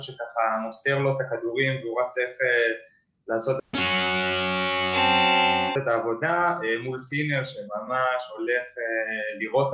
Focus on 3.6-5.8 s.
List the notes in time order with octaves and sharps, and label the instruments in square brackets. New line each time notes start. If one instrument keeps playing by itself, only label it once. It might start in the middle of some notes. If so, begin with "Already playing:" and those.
[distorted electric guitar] C#4 F#4
[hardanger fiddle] C4 A5